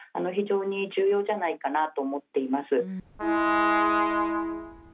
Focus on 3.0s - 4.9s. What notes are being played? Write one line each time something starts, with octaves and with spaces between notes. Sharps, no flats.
G#3 E4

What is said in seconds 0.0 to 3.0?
あの非常に重要じゃないかなと思っています。